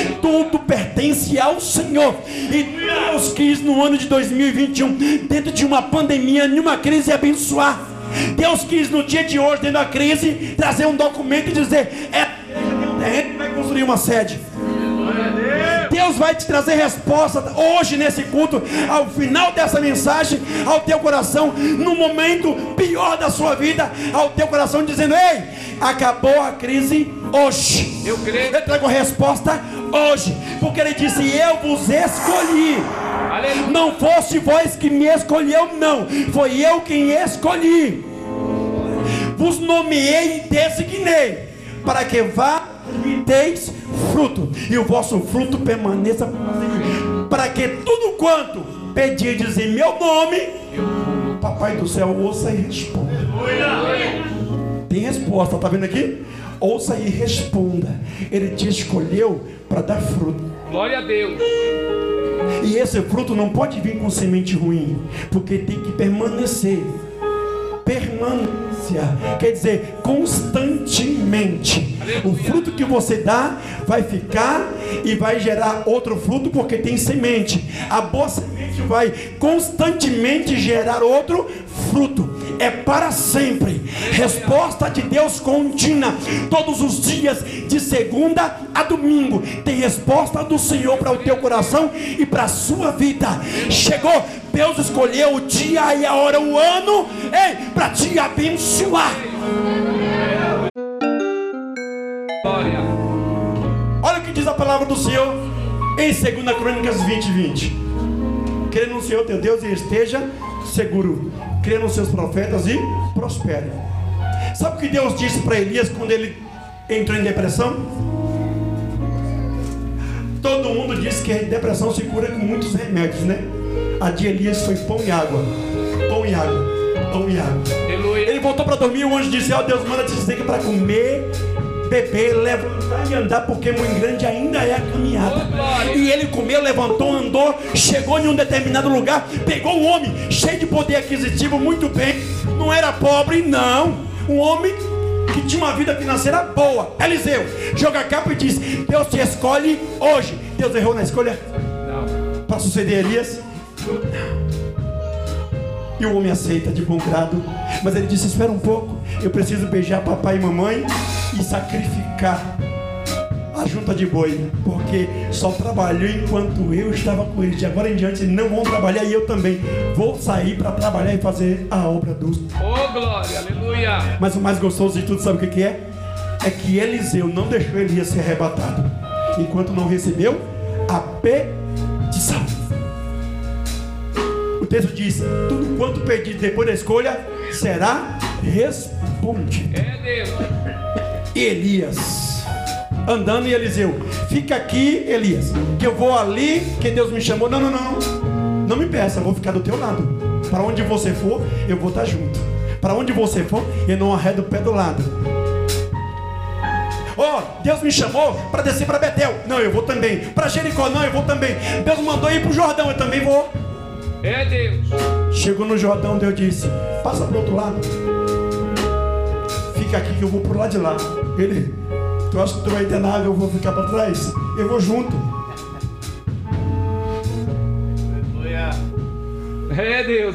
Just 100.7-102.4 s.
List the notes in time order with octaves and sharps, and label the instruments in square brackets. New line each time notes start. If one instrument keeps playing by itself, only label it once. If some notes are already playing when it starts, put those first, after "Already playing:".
[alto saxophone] B3
[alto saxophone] A#3 [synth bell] D4 D5
[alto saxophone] G4 [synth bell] F6
[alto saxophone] C4
[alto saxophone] B3 [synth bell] G6 C#7
[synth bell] E5 G#5 C7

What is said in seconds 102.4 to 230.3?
Olha o que diz a palavra do Senhor em 2 Crônicas 20, 20. Crê no Senhor teu Deus e esteja seguro. Crê nos seus profetas e prospere. Sabe o que Deus disse para Elias quando ele entrou em depressão? Todo mundo diz que a depressão se cura com muitos remédios, né? A de Elias foi pão e água. E água. Pão e água. Aleluia. Ele voltou para dormir, o anjo disse: Ó Deus, manda te dizer que para comer, beber, levantar e andar, porque muito grande ainda é a caminhada. Oh. E ele comeu, levantou, andou, chegou em um determinado lugar, pegou um homem cheio de poder aquisitivo, muito bem, não era pobre, não. Um homem que tinha uma vida financeira boa. Eliseu, joga a capa e diz: Deus te escolhe hoje. Deus errou na escolha Não. para suceder Elias? E o homem aceita de bom grado. Mas ele disse: Espera um pouco, eu preciso beijar papai e mamãe e sacrificar a junta de boi, porque só trabalhou enquanto eu estava com eles. De agora em diante não vão trabalhar e eu também vou sair para trabalhar e fazer a obra dos. Oh, glória. Aleluia. Mas o mais gostoso de tudo, sabe o que é? É que Eliseu não deixou Elias ser arrebatado, enquanto não recebeu a petição. Texto diz: Tudo quanto pedir depois da escolha será respondido. É Deus. E Elias, andando e Eliseu, fica aqui, Elias, que eu vou ali, que Deus me chamou. Não, não, não, não me peça, eu vou ficar do teu lado. Para onde você for, eu vou estar junto. Para onde você for, eu não arredo o pé do lado. Oh, Deus me chamou para descer para Betel. Não, eu vou também. Para Jericó, não, eu vou também. Deus mandou ir para o Jordão, eu também vou. É Deus. Chegou no Jordão, Deus disse: Passa para o outro lado. Fica aqui que eu vou pro lado de lá. Ele, tu acha que tu vai ter na água, eu vou ficar para trás? Eu vou junto. É Deus.